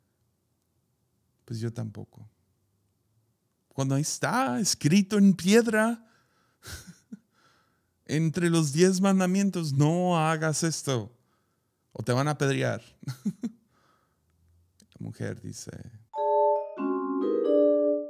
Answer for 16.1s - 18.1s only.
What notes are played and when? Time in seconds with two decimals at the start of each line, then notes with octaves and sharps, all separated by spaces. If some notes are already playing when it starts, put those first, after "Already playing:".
16.13 G#4 D5 A5
16.56 D#5
16.77 G#3 C4 C#4 F4 F#4
17.21 D#4 E4 G4 G#4 A#4 B4
17.44 D4 G#4 D5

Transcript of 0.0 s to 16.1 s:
Pues yo tampoco. Cuando está escrito en piedra, entre los diez mandamientos, no hagas esto o te van a apedrear. La mujer dice,